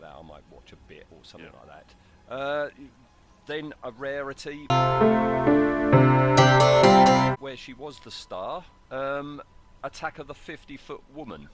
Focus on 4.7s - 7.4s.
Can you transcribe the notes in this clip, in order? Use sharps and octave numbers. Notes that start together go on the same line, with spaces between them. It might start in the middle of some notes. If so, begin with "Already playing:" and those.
Already playing: C3 F4 A4
A3
D4
C3
C3 D4 G4
A3 D4
G3 C4 F4
C4 F4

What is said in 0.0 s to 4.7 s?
that, I might watch a bit or something Yeah. like that. Uh, then a rarity